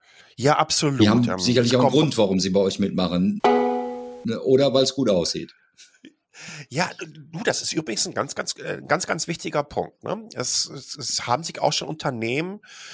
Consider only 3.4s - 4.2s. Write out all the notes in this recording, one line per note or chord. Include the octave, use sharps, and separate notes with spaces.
B3 G#4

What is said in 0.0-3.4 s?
Ja, absolut. Die haben ähm, sicherlich auch einen Grund, warum sie bei euch mitmachen.